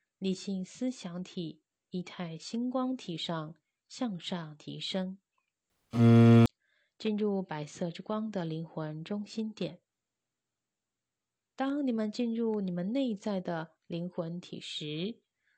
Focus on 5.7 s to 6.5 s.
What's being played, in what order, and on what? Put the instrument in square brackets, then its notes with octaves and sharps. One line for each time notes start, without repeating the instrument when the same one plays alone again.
[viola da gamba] A#2